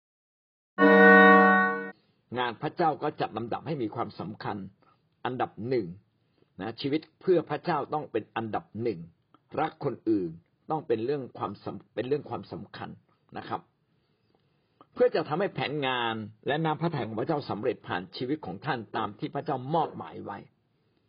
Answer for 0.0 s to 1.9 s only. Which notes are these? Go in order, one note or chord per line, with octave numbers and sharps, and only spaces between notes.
D#3 G3 D4 F#4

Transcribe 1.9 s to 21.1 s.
งานพระเจ้าก็จัดลำดับให้มีความสำคัญอันดับหนึ่งนะชีวิตเพื่อพระเจ้าต้องเป็นอันดับหนึ่งรักคนอื่นต้องเป็นเรื่องความเป็นเรื่องความสำคัญนะครับเพื่อจะทำให้แผนงานและนำพระทัยของพระเจ้าสำเร็จผ่านชีวิตของท่านตามที่พระเจ้ามอบหมายไว้